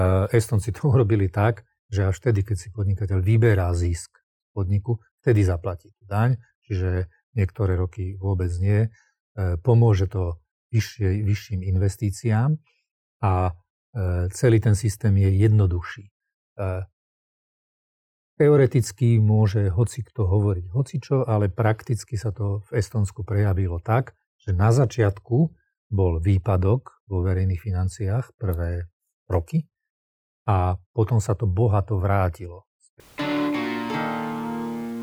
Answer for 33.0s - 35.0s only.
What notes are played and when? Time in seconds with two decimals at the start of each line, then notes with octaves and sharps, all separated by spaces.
33.19 D3 F#3 D4
33.54 A#2 F#4
33.90 D#3 A4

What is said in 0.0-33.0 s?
Estonci to urobili tak, že až vtedy, keď si podnikateľ vyberá zisk podniku, vtedy zaplatí tú daň, čiže niektoré roky vôbec nie. E, pomôže to vyššie, vyšším investíciám a e, celý ten systém je jednoduchší. E, teoreticky môže hoci kto hovoriť hocičo, ale prakticky sa to v Estonsku prejavilo tak, že na začiatku bol výpadok vo verejných financiách prvé roky a potom sa to bohato vrátilo